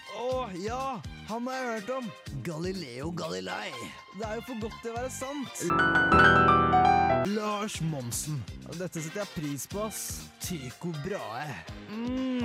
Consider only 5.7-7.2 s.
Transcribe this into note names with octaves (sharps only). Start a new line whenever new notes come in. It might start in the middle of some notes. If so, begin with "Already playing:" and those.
Already playing: F#1 F#2 E3 D6 E6
F#6
F#6
E2 B2 G3 E6
F#6
G6
E6
D6
F#5
G5
B2 E5